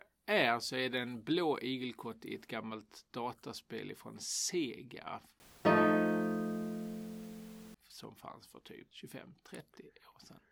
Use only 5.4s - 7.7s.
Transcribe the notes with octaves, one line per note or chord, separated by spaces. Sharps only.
F3 A3 D#4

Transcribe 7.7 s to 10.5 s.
som fanns för typ 25-30 år sedan.